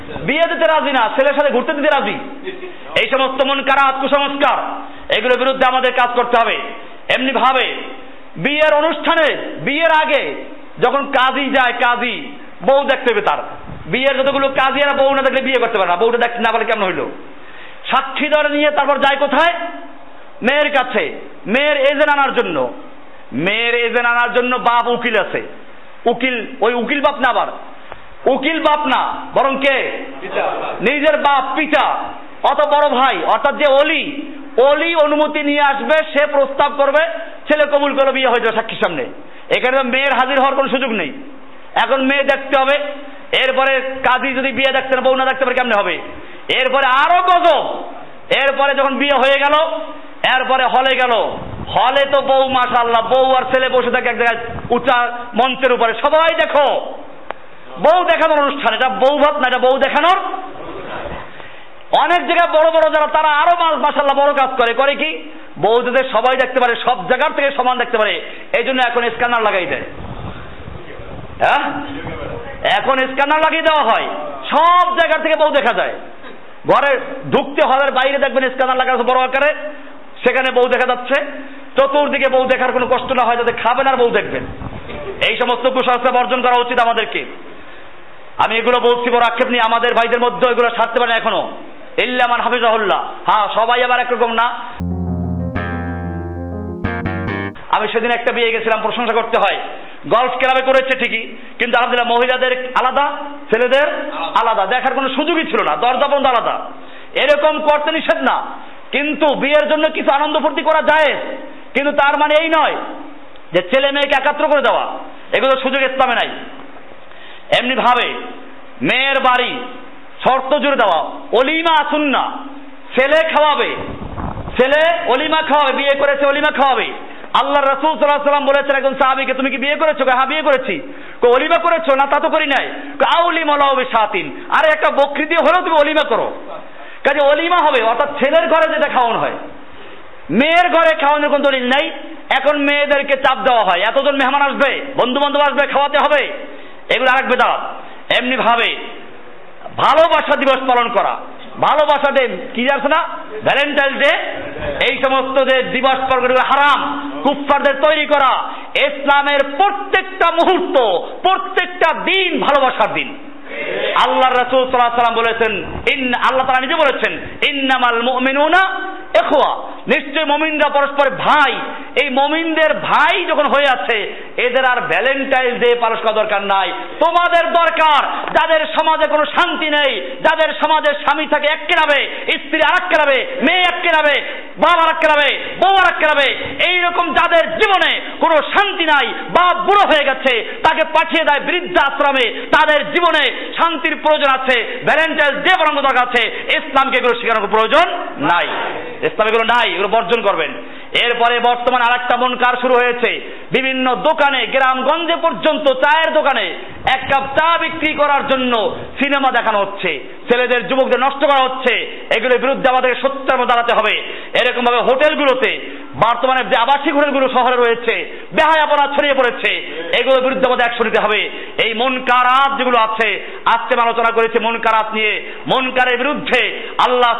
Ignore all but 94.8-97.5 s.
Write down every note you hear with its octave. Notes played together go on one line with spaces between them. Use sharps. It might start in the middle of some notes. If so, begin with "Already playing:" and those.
Already playing: F2
F#3
B2
B2
C4
F2 G#3
B3
B3
E3
F3
C4
G#3
F3
F2 A#3
F#2 E3
A#3
G2
D#4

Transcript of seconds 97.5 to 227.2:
আমি সেদিন একটা বিয়ে গেছিলাম প্রশংসা করতে হয়। গলফ ক্লাবে করেছে ঠিকই কিন্তু আলহামদুলিল্লাহ মহিলাদের আলাদা ছেলেদের আলাদা। দেখার কোনো সুযোগই ছিল না দরজা বন্ধ আলাদা। এরকম করতে নিষেধ না। কিন্তু বিয়ের জন্য কিছু আনন্দ ফুর্তি করা যায়। কিন্তু তার মানে এই নয় যে ছেলে মেয়েকে একাত্র করে দেওয়া। এগুলো সুযোগ ইসলামে নাই। এমনি ভাবে মেয়ের বাড়ি শর্ত জুড়ে দেওয়া। অলিমা আসুন না ছেলে খাওয়াবে। ছেলে অলিমা খাওয়াবে, বিয়ে করেছে, অলিমা খাওয়াবে। আল্লাহ রসুল সাল্লাম বলেছেন, একজন সাহাবিকে তুমি কি বিয়ে করেছ? হ্যাঁ বিয়ে করেছি। অলিমা করেছ? না, তা তো করি নাই। আউলি মলাউবে সাতিন আরে, একটা দিয়ে হলেও তুমি অলিমা করো। কাজে অলিমা হবে, অর্থাৎ ছেলের ঘরে যেটা খাওয়ানো হয়। মেয়ের ঘরে খাওয়ানোর কোনো দলিল নাই, এখন মেয়েদেরকে চাপ দেওয়া হয়। এতজন মেহমান আসবে বন্ধু বান্ধব আসবে, খাওয়াতে হবে, এগুলো আরেক বেদাত। এমনি ভাবে ভালোবাসা দিবস পালন করা। ভালোবাসা ডে কি আছে না? ভ্যালেন্টাইন ডে এই সমস্ত যে দিবস পালন হারাম। কুফফারদের তৈরি করা। ইসলামের প্রত্যেকটা মুহূর্ত, প্রত্যেকটা দিন ভালোবাসার দিন। আল্লাহ রসুল সাল্লাহ সাল্লাম বলেছেন, ইন আল্লাহ তারা নিজে বলেছেন, ইন্নামাল মুমিনুনা এখোয়া নিশ্চয় মমিনরা পরস্পর ভাই। এই মমিনদের ভাই যখন হয়ে আছে, এদের আর ভ্যালেন্টাইন ডে পালন করা দরকার নাই। তোমাদের দরকার, যাদের সমাজে কোনো শান্তি নেই, যাদের সমাজে স্বামী থাকে এক কেনাবে স্ত্রী আর এক কেনাবে মেয়ে এক কেনাবে বাবা আর কেনাবে বউ আর কেনাবে এইরকম যাদের জীবনে কোনো শান্তি নাই বা বুড়ো হয়ে গেছে, তাকে পাঠিয়ে দেয় বৃদ্ধ আশ্রমে তাদের জীবনে শান্তির প্রয়োজন আছে ভ্যালেন্টাইন্স ডে বরং দরকার আছে, ইসলামকে এগুলো শেখানোর প্রয়োজন নাই। ইসলাম এগুলো নাই, এগুলো বর্জন করবেন। এরপরে বর্তমানে আর একটা মন কার শুরু হয়েছে, বিভিন্ন দোকানে, গ্রামগঞ্জে পর্যন্ত চায়ের দোকানে এক কাপ চা বিক্রি করার জন্য সিনেমা দেখানো হচ্ছে। ছেলেদের, যুবকদের নষ্ট করা হচ্ছে। এগুলোর বিরুদ্ধে আমাদের সত্যের মধ্যে দাঁড়াতে হবে। এরকম ভাবে হোটেলগুলোতে বর্তমানে যে আবাসিক হোটেলগুলো শহরে রয়েছে বেহায়াপনা ছড়িয়ে পড়েছে, এগুলোর বিরুদ্ধে আমাদের একশো নিতে হবে। এই মন কারাত যেগুলো আছে আজকে আলোচনা করেছে মন কারাত নিয়ে। মন কারের বিরুদ্ধে আল্লাহ